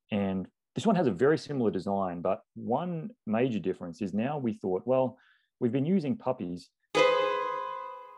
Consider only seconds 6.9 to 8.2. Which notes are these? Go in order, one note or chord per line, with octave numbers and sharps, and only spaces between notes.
G#4 B4 C5